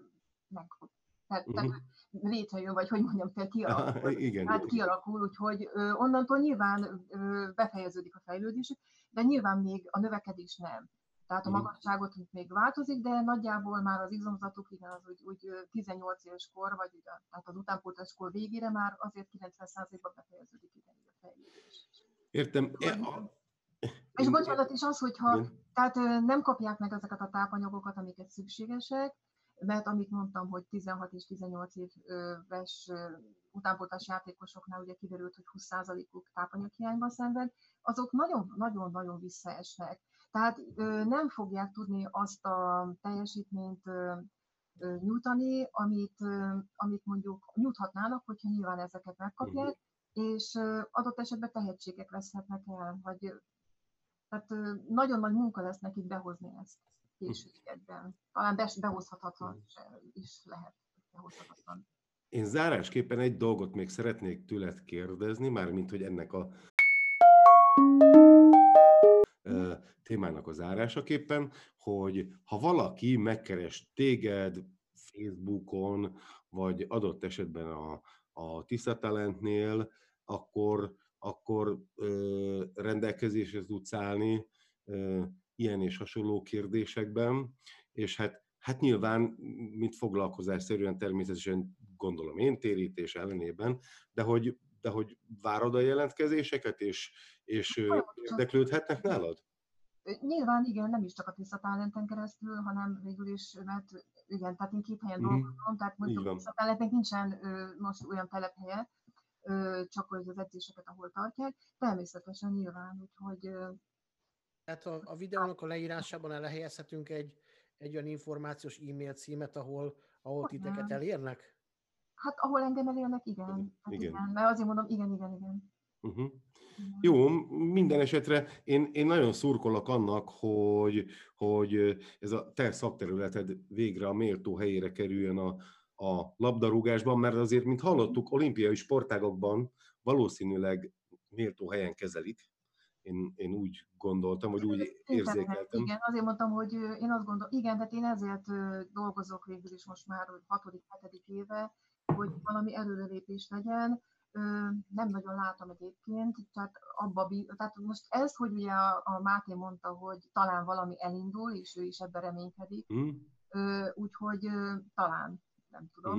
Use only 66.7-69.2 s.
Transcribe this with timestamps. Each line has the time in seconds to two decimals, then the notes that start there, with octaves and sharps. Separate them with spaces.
66.79 C#7
67.21 F5
67.46 C#6
67.77 C#4
68.01 D#5
68.14 D#4
68.53 G5
68.75 D#5
69.03 G#4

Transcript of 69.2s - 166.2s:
uh, témának a zárásaképpen, hogy ha valaki megkeres téged Facebookon, vagy adott esetben a, a Tisza Talentnél, akkor, akkor uh, rendelkezésre tudsz állni uh, ilyen és hasonló kérdésekben, és hát Hát nyilván, mint foglalkozásszerűen természetesen gondolom én térítés ellenében, de hogy de hogy várod a jelentkezéseket, és, és érdeklődhetnek nálad? Nyilván igen, nem is csak a Tisza Talenten keresztül, hanem végül is, mert igen, tehát én két helyen mm. dolgozom, tehát mondjuk a Tisza Talentnek nincsen most olyan telephelye, csak hogy az edzéseket, ahol tartják. Természetesen nyilván, úgyhogy... Tehát a, a videónak a leírásában elhelyezhetünk egy, egy olyan információs e-mail címet, ahol, ahol titeket elérnek? Hát ahol engem elérnek, igen. Hát igen. igen. Mert azért mondom, igen, igen, igen. Uh-huh. Jó, minden esetre én, én nagyon szurkolok annak, hogy, hogy ez a te szakterületed végre a méltó helyére kerüljön a, a labdarúgásban, mert azért, mint hallottuk, olimpiai sportágokban valószínűleg méltó helyen kezelik. Én, én úgy gondoltam, hogy úgy érzékeltem. Igen, azért mondtam, hogy én azt gondolom, igen, tehát én ezért dolgozok végül is most már 6.-7. éve, hogy valami előrelépés legyen. Nem nagyon látom egyébként, tehát, abba, tehát most ez, hogy ugye a, a Máté mondta, hogy talán valami elindul, és ő is ebben reménykedik, mm. úgyhogy talán, nem tudom.